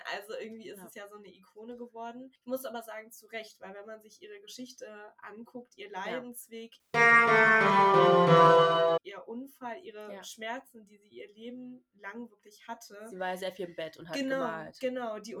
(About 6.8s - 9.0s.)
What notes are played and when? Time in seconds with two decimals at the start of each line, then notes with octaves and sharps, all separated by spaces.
6.94 A#3
7.27 A3
7.61 G3
7.94 F3
8.27 E3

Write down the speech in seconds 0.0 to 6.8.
Also irgendwie ist ja. es ja so eine Ikone geworden. Ich muss aber sagen, zu Recht, weil wenn man sich ihre Geschichte anguckt, ihr Leidensweg,